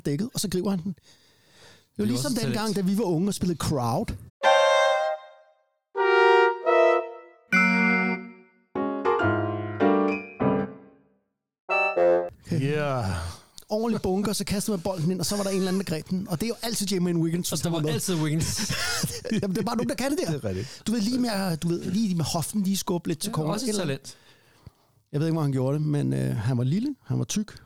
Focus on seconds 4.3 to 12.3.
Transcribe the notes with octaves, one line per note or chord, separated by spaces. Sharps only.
C5 C#5 D#5 F5 G5 A5
F#4 G4 A#4
F4 A#4 B4 D#5 E5
F#3 A#3 E6 F#6 C7 D7
G#3 C#4 F#4
F#4 G#4 A#4 A5 C6 D6
G#2 E4 F4 F6
G3 A3 D4 F#4 A#4 F5
D7 D#7
G#1 C#2 G3 A3
F#3 G4 D5 D#5 E6
F2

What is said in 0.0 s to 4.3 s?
er dækket, og så griber han den. Det var ligesom dengang, da vi var unge og spillede crowd.